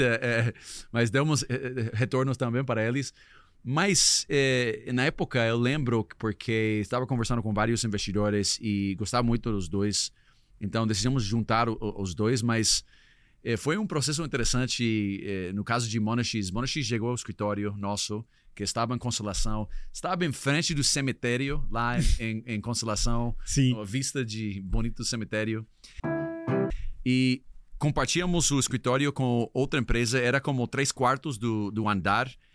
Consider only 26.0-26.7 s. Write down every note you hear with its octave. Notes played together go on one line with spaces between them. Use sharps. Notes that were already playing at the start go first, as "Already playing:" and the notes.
D2 E4
C3 E3 G3 E4